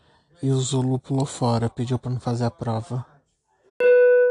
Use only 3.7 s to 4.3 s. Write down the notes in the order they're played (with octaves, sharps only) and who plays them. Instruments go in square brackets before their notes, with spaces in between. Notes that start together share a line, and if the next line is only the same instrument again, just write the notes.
[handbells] B4